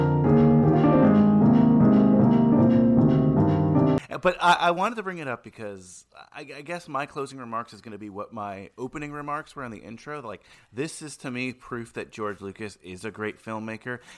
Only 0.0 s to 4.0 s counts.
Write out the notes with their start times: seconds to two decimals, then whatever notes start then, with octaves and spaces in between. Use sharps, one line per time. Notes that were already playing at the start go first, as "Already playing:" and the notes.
Already playing: F2 D3 A#4
0.24 D#2 D3 G#4
0.63 D#2 D#3 G4
0.73 F4
0.84 D4
0.93 C4
1.02 G2 D#3 G#3
1.41 C2 C3 D#3 A#3
1.80 C2 C3 D#3 G#3
2.13 C4
2.19 C2 C3 D#3 A#3
2.52 D4
2.57 C2 A#2 C4
2.97 D2 C3 D#3
3.36 G2 D#3
3.75 C3 D#3 D4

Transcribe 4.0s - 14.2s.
But I, I wanted to bring it up because I, I guess my closing remarks is going to be what my opening remarks were in the intro. Like, this is to me proof that George Lucas is a great filmmaker.